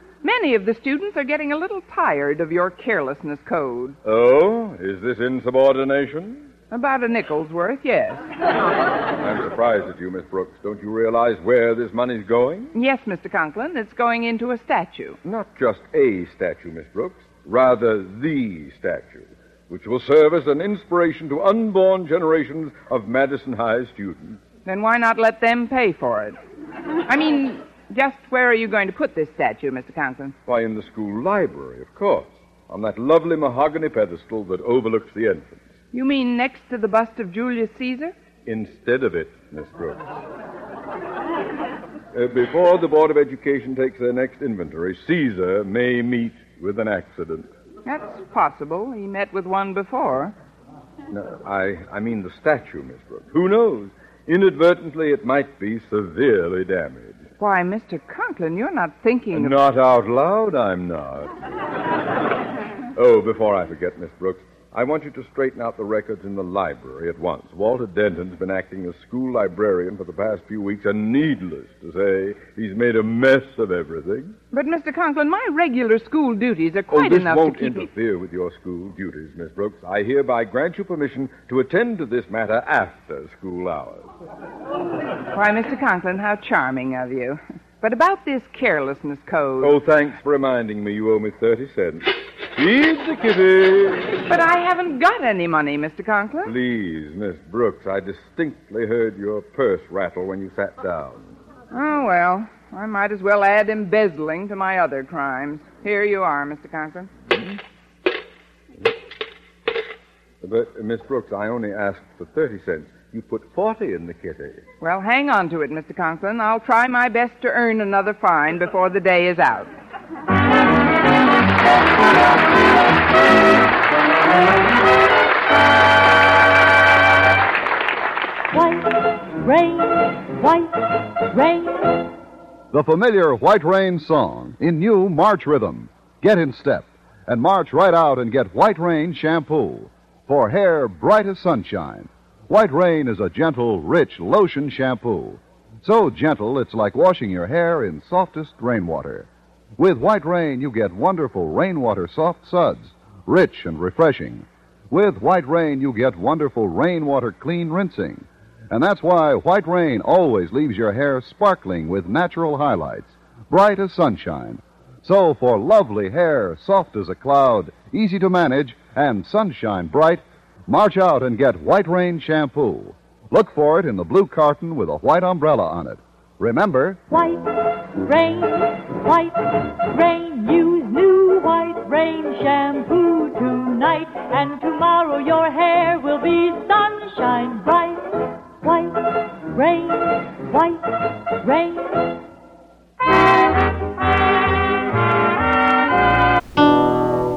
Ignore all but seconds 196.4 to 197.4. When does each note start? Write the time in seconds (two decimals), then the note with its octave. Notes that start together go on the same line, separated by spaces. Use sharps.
196.57 E2 B2 D4